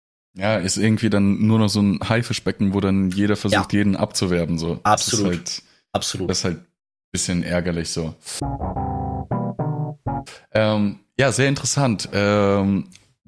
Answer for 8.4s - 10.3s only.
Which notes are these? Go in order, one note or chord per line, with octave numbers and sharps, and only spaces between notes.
A#1 C#3
E1 B1 F#2
D2 G2 C3
B2 E3 G3 A#3
B2 D3 D#3
G1 A#2 C#3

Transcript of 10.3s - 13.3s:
Ähm, ja, sehr interessant. Ähm,